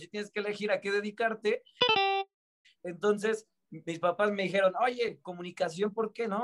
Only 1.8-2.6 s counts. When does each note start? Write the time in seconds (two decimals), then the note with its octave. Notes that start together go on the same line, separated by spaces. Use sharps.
1.82 B4
1.89 A4
1.96 G4